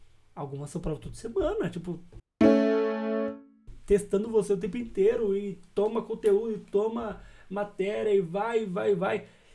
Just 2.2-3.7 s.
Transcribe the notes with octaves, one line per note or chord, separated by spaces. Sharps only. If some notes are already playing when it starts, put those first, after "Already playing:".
A3 C#4